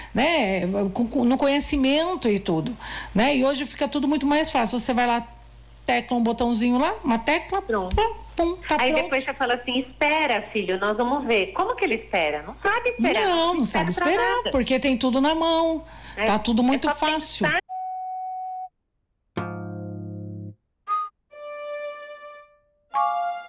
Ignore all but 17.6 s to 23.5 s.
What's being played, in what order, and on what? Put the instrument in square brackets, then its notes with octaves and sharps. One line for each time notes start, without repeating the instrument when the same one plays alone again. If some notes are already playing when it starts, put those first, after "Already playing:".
[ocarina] F#5
[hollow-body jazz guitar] G#2 F3
[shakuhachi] D#6
[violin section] D5
[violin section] F5 [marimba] G#5 C#6 D6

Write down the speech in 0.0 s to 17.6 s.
né? No conhecimento e tudo, né? E hoje fica tudo muito mais fácil. Você vai lá tecla um botãozinho lá, uma tecla, pronto. Pum, pum, tá Aí pronto. depois você fala assim, espera, filho, nós vamos ver. Como que ele espera? Não sabe esperar. Não, não, não sabe esperar, porque tem tudo na mão. É, tá tudo muito é fácil.